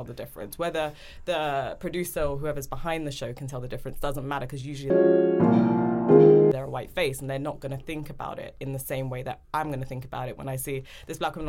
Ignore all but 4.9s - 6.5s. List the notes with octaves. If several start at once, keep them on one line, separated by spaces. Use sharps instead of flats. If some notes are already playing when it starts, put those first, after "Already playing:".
Already playing: F3 G#3 C#4 F#4 C#5
C2 A#2 F3 A#3 F4
D#3 G#3 C4 F4 G#4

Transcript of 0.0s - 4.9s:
the difference. Whether the producer or whoever's behind the show can tell the difference doesn't matter because usually